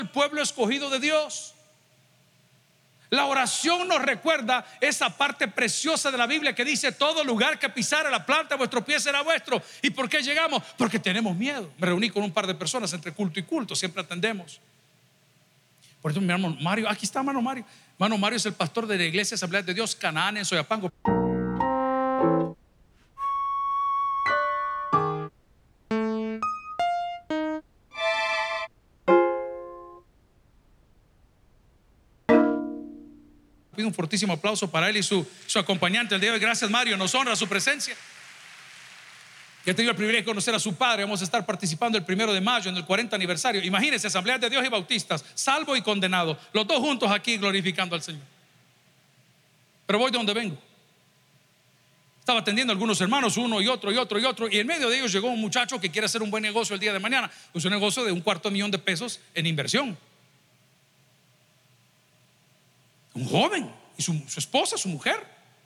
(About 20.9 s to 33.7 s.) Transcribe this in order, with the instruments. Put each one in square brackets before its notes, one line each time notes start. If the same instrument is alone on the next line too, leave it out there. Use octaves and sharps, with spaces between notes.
[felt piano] B1 A#3 A#5
[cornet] C4 [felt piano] A#5
[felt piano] E3 A4 C#5
[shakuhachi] C#6
[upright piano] D5 F#6 B6
D#3 G#4 D6
[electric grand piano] A3
D#6
F5
D#4
[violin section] E5 A5 C6 D6
[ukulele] F4 G#4 C5
[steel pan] A#3 E4 [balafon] D4 A#4 D#5